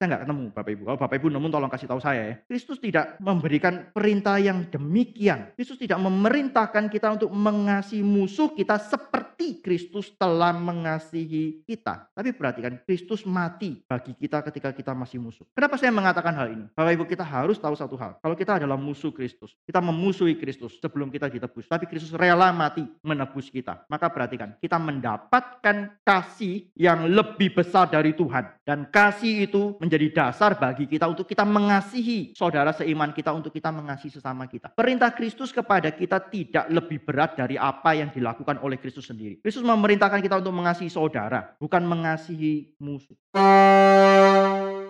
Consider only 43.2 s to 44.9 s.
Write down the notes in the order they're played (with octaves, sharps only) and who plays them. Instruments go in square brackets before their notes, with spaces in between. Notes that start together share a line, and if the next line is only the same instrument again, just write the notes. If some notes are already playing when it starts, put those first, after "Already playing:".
[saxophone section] G3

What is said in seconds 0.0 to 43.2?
Saya nggak ketemu Bapak Ibu. Kalau Bapak Ibu nemu tolong kasih tahu saya ya. Kristus tidak memberikan perintah yang demikian. Kristus tidak memerintahkan kita untuk mengasihi musuh musuh kita seperti Kristus telah mengasihi kita. Tapi perhatikan, Kristus mati bagi kita ketika kita masih musuh. Kenapa saya mengatakan hal ini? Bapak Ibu kita harus tahu satu hal. Kalau kita adalah musuh Kristus, kita memusuhi Kristus sebelum kita ditebus. Tapi Kristus rela mati menebus kita. Maka perhatikan, kita mendapatkan kasih yang lebih besar dari Tuhan. Dan kasih itu menjadi dasar bagi kita untuk kita mengasihi saudara seiman kita, untuk kita mengasihi sesama kita. Perintah Kristus kepada kita tidak lebih berat dari apa yang dilakukan oleh Kristus sendiri. Kristus memerintahkan kita untuk mengasihi saudara, bukan mengasihi musuh.